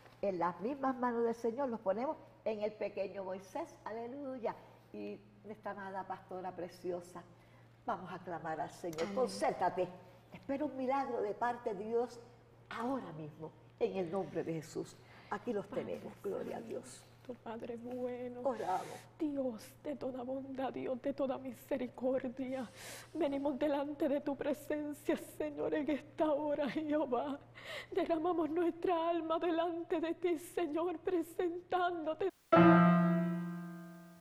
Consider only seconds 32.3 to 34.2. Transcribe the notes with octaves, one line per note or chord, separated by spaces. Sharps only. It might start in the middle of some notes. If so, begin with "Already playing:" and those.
F3 E4